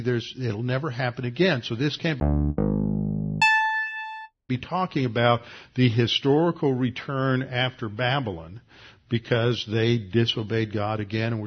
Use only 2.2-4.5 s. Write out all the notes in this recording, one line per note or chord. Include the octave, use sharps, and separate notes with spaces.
D2
G#1
A5